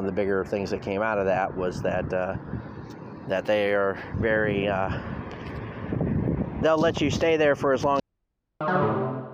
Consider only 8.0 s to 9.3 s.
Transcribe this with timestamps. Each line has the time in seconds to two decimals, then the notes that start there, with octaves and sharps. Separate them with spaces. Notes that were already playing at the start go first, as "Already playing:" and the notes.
8.61 D#3
8.68 F#3
8.75 D3
8.82 A2
8.89 C3